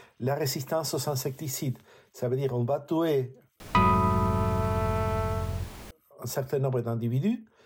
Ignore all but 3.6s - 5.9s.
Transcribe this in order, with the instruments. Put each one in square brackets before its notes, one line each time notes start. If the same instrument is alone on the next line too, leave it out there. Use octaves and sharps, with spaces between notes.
[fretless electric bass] F1 G#2 F#3 [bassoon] A3 [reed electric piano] B5 D#6